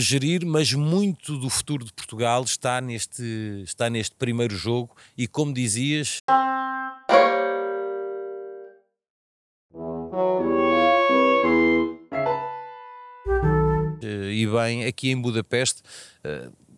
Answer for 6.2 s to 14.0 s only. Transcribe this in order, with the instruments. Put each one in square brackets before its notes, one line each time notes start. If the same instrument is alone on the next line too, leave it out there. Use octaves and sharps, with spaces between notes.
[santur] C4
[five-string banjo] G3 A#3 C5 C#5
[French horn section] E2
E3 F#3
[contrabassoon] E2 [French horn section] G3 [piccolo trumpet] C#5
[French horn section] F4
[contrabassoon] C2 [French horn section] B4
[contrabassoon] E2 [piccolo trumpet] C6
[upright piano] C#3 E5 C7
B4 A5
[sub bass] B1 [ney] G4
[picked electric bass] D#3 F#3 [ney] A4